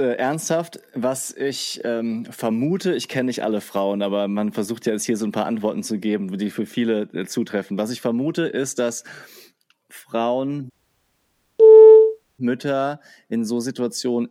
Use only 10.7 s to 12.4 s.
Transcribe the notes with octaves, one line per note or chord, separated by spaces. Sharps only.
A4